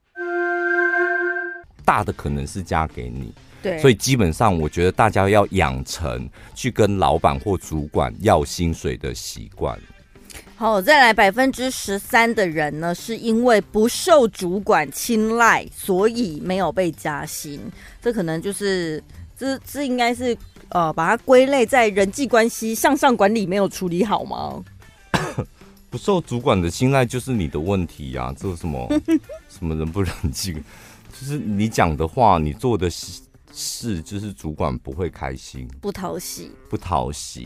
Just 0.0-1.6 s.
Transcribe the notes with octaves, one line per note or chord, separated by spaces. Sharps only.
F4 F5 G6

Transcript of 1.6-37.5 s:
大的可能是加给你。对，所以基本上我觉得大家要养成去跟老板或主管要薪水的习惯。好，再来百分之十三的人呢，是因为不受主管青睐，所以没有被加薪。这可能就是，这这应该是呃，把它归类在人际关系向上管理没有处理好吗？不受主管的青睐就是你的问题呀、这是什么什么人不人际？就是你讲的话，你做的是，就是主管不会开心，不讨喜，不讨喜。